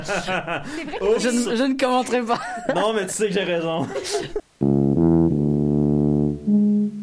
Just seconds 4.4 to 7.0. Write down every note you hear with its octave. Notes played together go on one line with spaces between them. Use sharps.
C#2
E2
D2
G#3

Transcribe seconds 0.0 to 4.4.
Vrai que Oh, Je, ne- je ne commenterai pas. non, mais tu sais que j'ai raison.